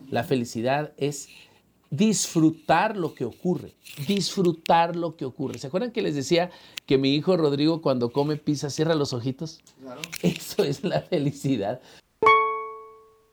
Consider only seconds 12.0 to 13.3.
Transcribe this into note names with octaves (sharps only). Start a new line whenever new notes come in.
A4 C#6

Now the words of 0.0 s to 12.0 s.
La felicidad es disfrutar lo que ocurre, disfrutar lo que ocurre. ¿Se acuerdan que les decía que mi hijo Rodrigo cuando come pizza cierra los ojitos? Claro. Eso es la felicidad.